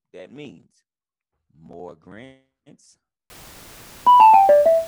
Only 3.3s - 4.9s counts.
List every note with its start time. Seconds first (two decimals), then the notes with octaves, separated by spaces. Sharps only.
4.07 B5
4.20 A5
4.34 G5
4.49 D5
4.66 E5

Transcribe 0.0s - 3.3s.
that means more grants